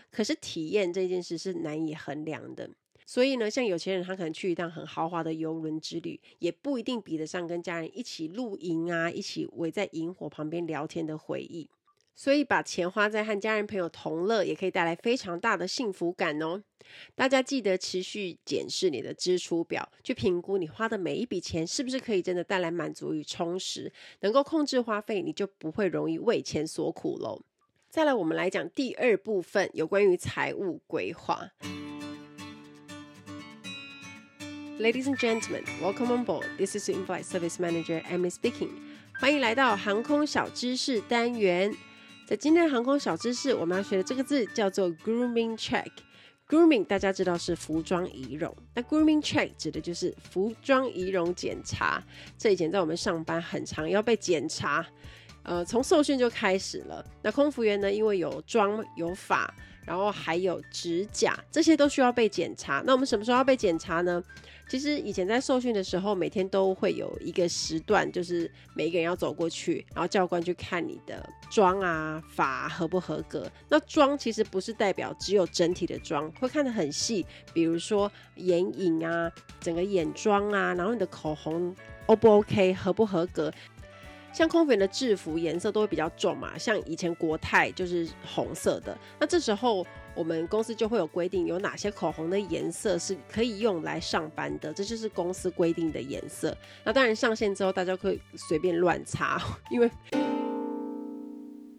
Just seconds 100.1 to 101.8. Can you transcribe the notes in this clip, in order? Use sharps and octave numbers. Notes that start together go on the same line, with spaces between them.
G#3 A#3 C4 D4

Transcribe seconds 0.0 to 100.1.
可是体验这件事是难以衡量的。所以呢，像有钱人，他可能去一趟很豪华的游轮之旅，也不一定比得上跟家人一起露营啊、一起围在萤火旁边聊天的回忆。所以，把钱花在和家人朋友同乐，也可以带来非常大的幸福感哦。大家记得持续检视你的支出表，去评估你花的每一笔钱是不是可以真的带来满足与充实。能够控制花费，你就不会容易为钱所苦喽。再来，我们来讲第二部分，有关于财务规划。Ladies and gentlemen, welcome on board. This is in-flight service manager Emily speaking. 欢迎来到航空小知识单元。在今天的航空小知识，我们要学的这个字叫做 grooming check。grooming 大家知道是服装仪容，那 grooming check 指的就是服装仪容检查。这以前在我们上班很常要被检查，呃，从受训就开始了。那空服员呢，因为有妆有发。然后还有指甲，这些都需要被检查。那我们什么时候要被检查呢？其实以前在受训的时候，每天都会有一个时段，就是每一个人要走过去，然后教官去看你的妆啊、发合不合格。那妆其实不是代表只有整体的妆，会看得很细，比如说眼影啊、整个眼妆啊，然后你的口红 O 不 OK，合不合格。像空服员的制服颜色都会比较重嘛，像以前国泰就是红色的，那这时候我们公司就会有规定，有哪些口红的颜色是可以用来上班的，这就是公司规定的颜色。那当然上线之后，大家可以随便乱擦，因为